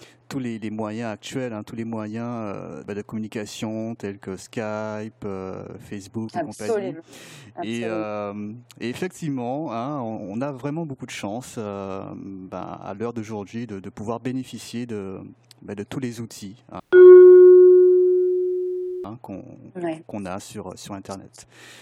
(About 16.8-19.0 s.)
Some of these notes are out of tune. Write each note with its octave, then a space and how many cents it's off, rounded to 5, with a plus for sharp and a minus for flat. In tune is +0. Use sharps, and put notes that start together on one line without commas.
F#4 -30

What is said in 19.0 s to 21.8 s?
qu'on a sur, sur Internet.